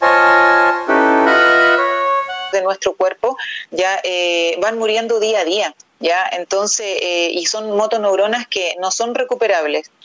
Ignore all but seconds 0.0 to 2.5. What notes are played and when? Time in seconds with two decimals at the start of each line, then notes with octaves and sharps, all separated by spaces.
0.02 F4 C5 C#5 D#5 G#5 A5
0.88 C#4 D#4 E4 G4 A4 B4
1.26 F4 B4 D#5 E5 F#5 B5
1.78 C#5
2.29 F#5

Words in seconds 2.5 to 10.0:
de nuestro cuerpo, ya eh, van muriendo día a día. ¿ya? Entonces, eh, y son motoneuronas que no son recuperables.